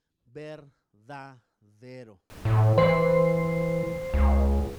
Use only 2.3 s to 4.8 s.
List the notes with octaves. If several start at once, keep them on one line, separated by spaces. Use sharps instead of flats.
A2
E3 C5 C7
C#2